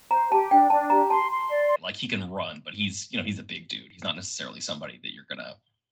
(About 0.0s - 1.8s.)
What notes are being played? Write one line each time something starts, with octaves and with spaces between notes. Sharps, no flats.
C5 A#5
G4 A5
D4 G5
D4 A5
G4 A#5
A5 C6
C6
D5